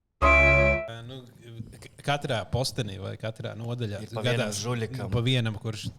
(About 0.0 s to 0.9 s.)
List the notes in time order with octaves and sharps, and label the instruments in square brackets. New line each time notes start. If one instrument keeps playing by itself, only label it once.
[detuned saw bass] C#2 [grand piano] C#4 C6 D#6 [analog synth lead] C#5 [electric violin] E5 D7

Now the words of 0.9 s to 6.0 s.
nu, katrā postenī vai katrā nodaļā Ir pa vienam žuļikam. pa vienam, kurš,